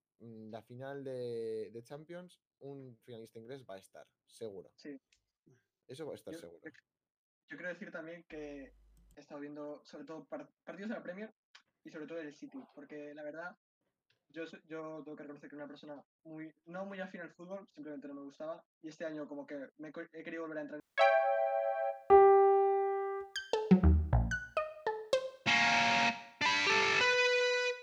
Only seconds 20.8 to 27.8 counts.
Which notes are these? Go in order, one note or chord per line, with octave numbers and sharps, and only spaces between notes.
C#5 E5 G5
G4
G6
A4
F#3
D#2
A#1
F#6
D#5
A4
C5
A#3 C#4
D4 B5
G4 A4
B4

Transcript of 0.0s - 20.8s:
mm, la final de, de Champions, un finalista inglés va a estar, seguro. Sí, eso va a estar seguro. Yo quiero decir también que he estado viendo sobre todo partidos de la Premier y sobre todo del City, porque la verdad, yo, yo tengo que reconocer que era una persona muy, no muy afín al fútbol, simplemente no me gustaba, y este año como que me he querido volver a entrar